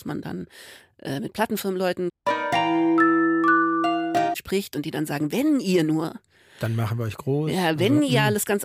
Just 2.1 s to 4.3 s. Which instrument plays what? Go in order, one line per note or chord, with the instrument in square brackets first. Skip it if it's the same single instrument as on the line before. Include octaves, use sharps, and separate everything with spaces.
[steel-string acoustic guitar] B3 [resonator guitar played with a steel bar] D#4 A#4 D5 [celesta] B5
[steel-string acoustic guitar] E3 [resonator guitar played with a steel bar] F5 G5 A#5
[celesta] E6 A6
D6 F#6
[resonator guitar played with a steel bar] F5
[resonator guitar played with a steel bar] D#3 D#4 [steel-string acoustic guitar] G4 G5 [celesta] F5